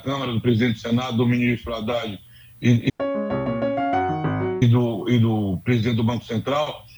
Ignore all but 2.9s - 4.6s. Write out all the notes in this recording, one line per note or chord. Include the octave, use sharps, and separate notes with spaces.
C#4 C#5
G#3
C2 C#5
A#2 C#5
C#4 C#5
C#4 F5
F#2 F#5
D#3
G#1
F#3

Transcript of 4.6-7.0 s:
e, do, e do presidente do Banco Central,